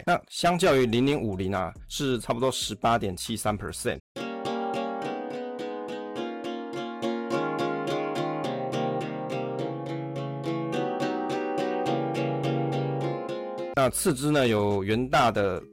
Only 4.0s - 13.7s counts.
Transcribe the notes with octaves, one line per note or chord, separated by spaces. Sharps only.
G3 A#3 C#4
G3 A#3 C#4
G3 A#3 C#4
G#3 B3 D#4
G#3 B3 D#4
G#3 B3 D#4
G#3 B3 D#4
A#3 C#4 F4
A#3 C#4 F4
A#3 C#4 F4
A#3 C#4 F4
D#3 G#3 C#4 F4
D#3 G#3 C#4 F4
D#3 G#3 C#4 F4
D#3 G#3 C#4 F4
C3 D#3 G3 A#3
C3 D#3 G3 A#3
C3 D#3 G3 A#3
C3 D#3 G3 A#3
C#3 E3 A3
C#3 E3 A3
C#3 E3 A3
C#3 E3 A3
F#3 B3 D#4 G4
F#3 B3 D#4 G4
F#3 B3 D#4 G4
F#3 B3 D#4 G4
C#3 E3 G3 A#3
C#3 E3 G3 A#3
C#3 E3 G3 A#3
C#3 E3 G3 A#3
G#3 C4 F4
G#3 C4 F4
C4 F4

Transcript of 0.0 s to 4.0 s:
那相较于零零五零啊，是差不多十八点七三 percent。